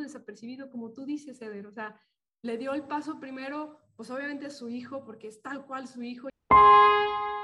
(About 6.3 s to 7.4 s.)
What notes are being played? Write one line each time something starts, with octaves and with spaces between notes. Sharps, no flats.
G#4 C6